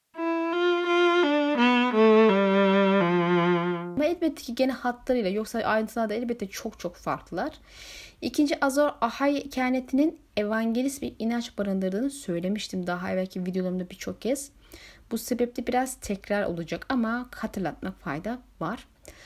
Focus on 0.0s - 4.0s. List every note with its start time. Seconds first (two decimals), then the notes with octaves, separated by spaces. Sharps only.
0.17 E4
0.53 F4
0.87 F4
1.23 D4
1.58 B3
1.95 A3
2.29 G3
3.01 F3